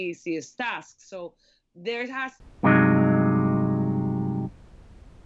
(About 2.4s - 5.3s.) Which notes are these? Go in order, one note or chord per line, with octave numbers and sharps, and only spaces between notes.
G2 C3 F#3 G#3 C4 D#4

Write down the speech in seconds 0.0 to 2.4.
easiest task. So there has